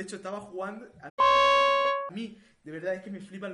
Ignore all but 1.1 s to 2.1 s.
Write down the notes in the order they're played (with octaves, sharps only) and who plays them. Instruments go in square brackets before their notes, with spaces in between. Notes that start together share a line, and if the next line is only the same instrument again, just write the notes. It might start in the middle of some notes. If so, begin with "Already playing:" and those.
[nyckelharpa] C#5 [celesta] C6